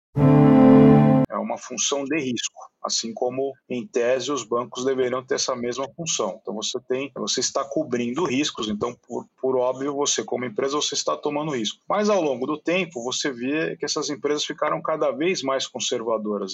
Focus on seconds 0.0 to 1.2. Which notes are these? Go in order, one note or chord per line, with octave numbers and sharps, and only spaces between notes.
D3 A3 C4